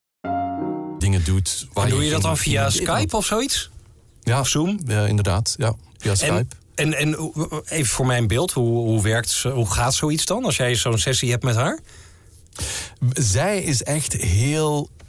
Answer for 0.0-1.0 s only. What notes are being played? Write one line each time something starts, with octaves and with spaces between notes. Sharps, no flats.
F#2 F5
D#3 F#3